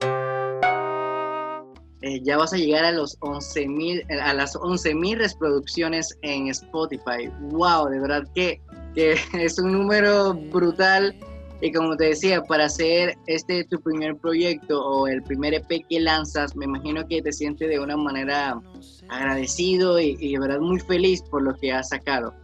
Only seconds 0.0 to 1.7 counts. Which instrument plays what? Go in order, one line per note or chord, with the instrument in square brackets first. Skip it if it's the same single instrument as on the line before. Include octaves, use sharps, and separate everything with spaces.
[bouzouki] C3 [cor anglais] G4
[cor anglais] D#4 [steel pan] F#5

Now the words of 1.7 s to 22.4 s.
eh, ya vas a llegar a los 11.000 a las 11.000 reproducciones en Spotify. Wow, de verdad que, que es un número brutal. Y como te decía, para hacer este tu primer proyecto o el primer EP que lanzas, me imagino que te sientes de una manera agradecido y, de verdad muy feliz por lo que has sacado.